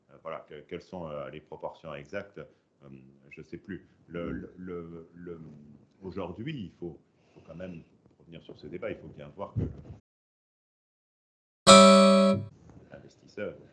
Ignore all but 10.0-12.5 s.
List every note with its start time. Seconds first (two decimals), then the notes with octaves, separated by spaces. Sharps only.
11.67 G3 C#4 E5 D6 D#6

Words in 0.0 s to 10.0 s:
voilà, quelles sont les proportions exactes euh, je ne sais plus. Aujourd'hui, il faut, quand même revenir sur ce débat, il faut bien voir que